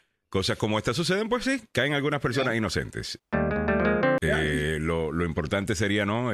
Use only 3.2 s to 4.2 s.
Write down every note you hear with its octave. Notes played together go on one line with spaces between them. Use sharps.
D#2 G3 A3
G#3
D#2
G3 A3
F3
G#3 A#3
D3 C4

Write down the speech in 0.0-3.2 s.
cosas como esta suceden, pues sí, caen algunas personas inocentes.